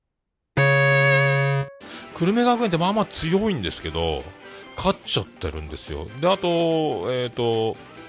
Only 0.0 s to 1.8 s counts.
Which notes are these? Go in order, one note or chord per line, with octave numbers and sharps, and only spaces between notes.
C#3 C#5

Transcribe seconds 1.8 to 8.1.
久留米学園ってまあまあ強いんですけど、勝っちゃってるんですよ。で、あと、えっ、と、